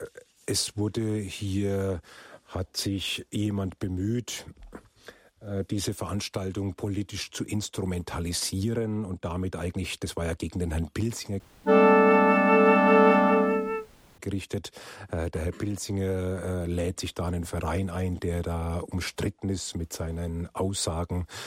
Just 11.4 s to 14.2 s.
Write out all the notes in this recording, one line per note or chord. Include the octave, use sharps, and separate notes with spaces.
G3 G#3 A#3 C4 D4 A4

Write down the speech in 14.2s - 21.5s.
gerichtet, äh, der Herr Pilzinger äh, lädt sich da einen Verein ein, der da umstritten ist mit seinen Aussagen,